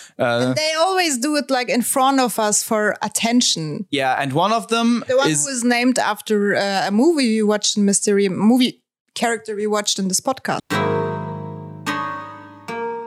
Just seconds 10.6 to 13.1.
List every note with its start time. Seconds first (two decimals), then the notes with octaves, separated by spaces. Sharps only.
10.70 G#2 D#3 F#3 A#3 E4
11.86 D4 D#4 C#5 D#5 B5 C6
12.68 A#3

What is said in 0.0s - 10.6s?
Uh, and they always do it like in front of us for attention. Yeah, and one of them the one is, who was named after uh, a movie we watched in mystery movie character we watched in this podcast.